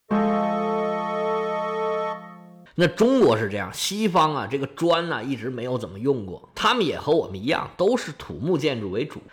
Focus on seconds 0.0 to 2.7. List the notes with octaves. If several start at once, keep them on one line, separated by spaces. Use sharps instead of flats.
F3 G#3 A4 C5 D#5 C#6